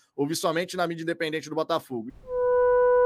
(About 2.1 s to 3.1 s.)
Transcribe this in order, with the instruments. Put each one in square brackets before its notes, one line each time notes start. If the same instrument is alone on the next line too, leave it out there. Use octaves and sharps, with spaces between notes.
[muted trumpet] B4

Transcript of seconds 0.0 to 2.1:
Ouvi somente na mídia independente do Botafogo.